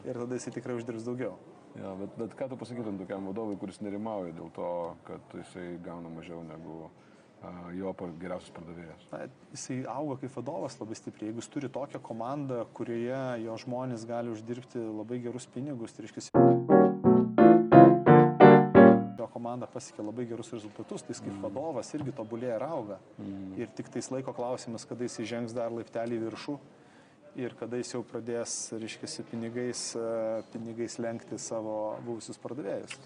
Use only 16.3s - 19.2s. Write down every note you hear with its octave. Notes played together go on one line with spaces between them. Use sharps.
C3 F3 A#3 C#4 F4
D#3 G3 A#3 C#4 F#4
B2 F#3 A3
E3 A3 D4 F4
C#3 E3 G#3 C4 F4
D3 F3 A#3
D3 G3 A#3 D4 F#4
A#2 G3 A#3 C#4